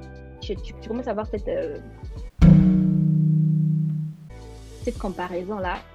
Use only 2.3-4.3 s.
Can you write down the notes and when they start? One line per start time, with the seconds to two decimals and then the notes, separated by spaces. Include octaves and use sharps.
2.42 D#3 F#3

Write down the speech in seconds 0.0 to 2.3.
tu, commences à avoir cette, euh,